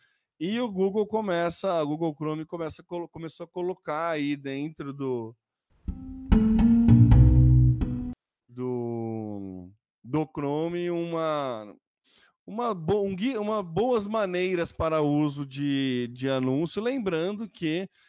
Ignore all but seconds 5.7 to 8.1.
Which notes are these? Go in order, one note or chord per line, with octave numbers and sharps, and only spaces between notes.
C4
A3
A#3
A#1
B1
B3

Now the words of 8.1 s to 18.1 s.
do, do Chrome uma, uma, bo, um, uma boas maneiras para uso de, de anúncio, lembrando que